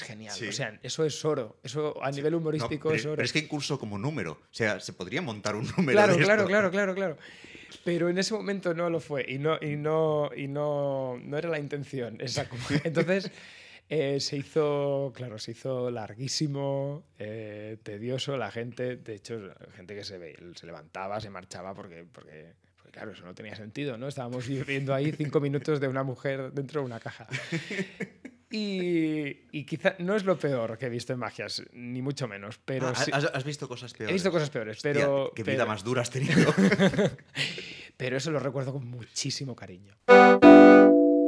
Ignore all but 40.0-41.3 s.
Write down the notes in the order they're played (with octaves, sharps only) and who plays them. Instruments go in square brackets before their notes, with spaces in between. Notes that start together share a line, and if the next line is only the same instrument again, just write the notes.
[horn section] G3 B3
[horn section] G3 B3 [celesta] D4 F4 B4 E5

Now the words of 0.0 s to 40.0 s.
genial. Sí. O sea, eso es oro. Eso a nivel No, humorístico pero, es oro. pero es que incluso como número. O sea, se podría montar un número. Claro, de claro, esto. claro, claro, claro. Pero en ese momento no lo fue y no, y no, y no, no era la intención. Esa, como- entonces eh, se hizo, claro, se hizo larguísimo, eh, tedioso. La gente, de hecho, gente que se, ve, se levantaba, se marchaba porque, porque, porque, claro, eso no tenía sentido, ¿no? Estábamos viviendo ahí cinco minutos de una mujer dentro de una caja. Y, y quizá no es lo peor que he visto en magias, ni mucho menos, pero Ah, sí- has, has visto cosas peores. he visto cosas peores, Hostia, pero... qué vida pero- más dura has tenido. pero eso lo recuerdo con muchísimo cariño.